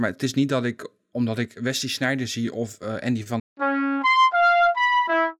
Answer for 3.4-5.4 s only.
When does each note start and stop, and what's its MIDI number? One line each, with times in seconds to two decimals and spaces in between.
3.60 3.98 61
4.03 4.26 84
4.33 4.68 77
4.75 5.03 83
5.08 5.28 64